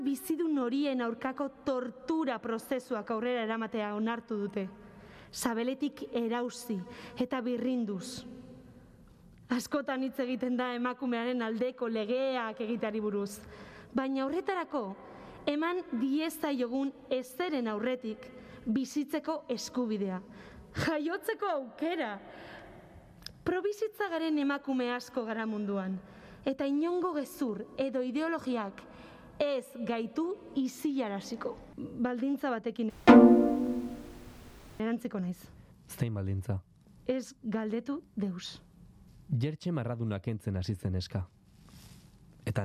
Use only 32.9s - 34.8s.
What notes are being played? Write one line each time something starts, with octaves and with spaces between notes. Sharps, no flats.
A#3 B3 D4 F4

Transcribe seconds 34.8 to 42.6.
erantziko naiz. Zein baldintza. Ez galdetu deus. Jertxe marraduna kentzen hasi zen eska. Eta